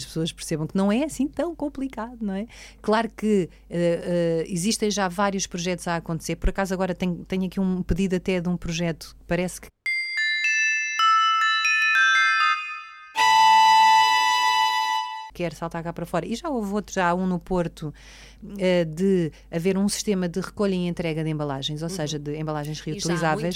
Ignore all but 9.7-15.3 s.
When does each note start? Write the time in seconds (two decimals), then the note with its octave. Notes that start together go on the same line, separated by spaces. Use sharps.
9.86 C7
10.17 A6
10.44 E7
10.99 E6
11.41 A6
11.65 D#7
11.82 D#7
11.95 G6
12.15 C7
12.40 D#6
13.15 A5 B5